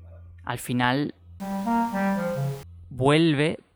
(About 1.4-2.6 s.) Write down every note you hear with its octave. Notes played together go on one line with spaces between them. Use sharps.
G3
A#3
G3
F3
C#3